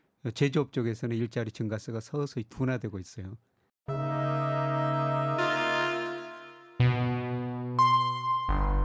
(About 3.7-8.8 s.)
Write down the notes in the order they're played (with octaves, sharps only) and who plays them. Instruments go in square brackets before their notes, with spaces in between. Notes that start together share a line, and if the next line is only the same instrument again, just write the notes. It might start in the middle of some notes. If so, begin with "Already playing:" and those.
[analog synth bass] C#3 [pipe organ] A#3 D#4 [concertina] E5
[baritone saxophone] F4
[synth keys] B2
C6
G1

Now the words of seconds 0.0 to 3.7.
제조업 쪽에서는 일자리 증가세가 서서히 둔화되고 있어요.